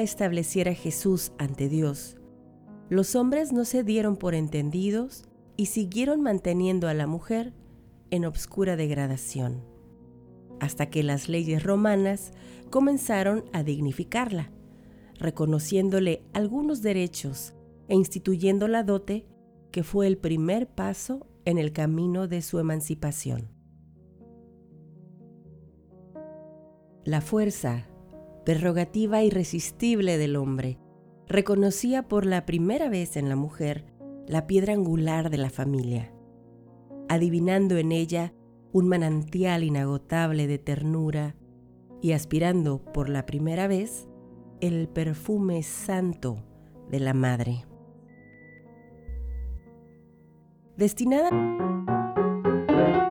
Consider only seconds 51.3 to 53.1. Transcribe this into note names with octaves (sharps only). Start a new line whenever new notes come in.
A#2 F4
F#3
A#2 F#4
F#3 G#4
F2 G#4
D4
D3 F3 D#4
F4
F#4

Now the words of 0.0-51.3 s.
estableciera Jesús ante Dios, los hombres no se dieron por entendidos y siguieron manteniendo a la mujer en obscura degradación, hasta que las leyes romanas comenzaron a dignificarla, reconociéndole algunos derechos e instituyendo la dote que fue el primer paso en el camino de su emancipación. La fuerza, prerrogativa irresistible del hombre, reconocía por la primera vez en la mujer la piedra angular de la familia, adivinando en ella un manantial inagotable de ternura y aspirando por la primera vez el perfume santo de la madre. Destinada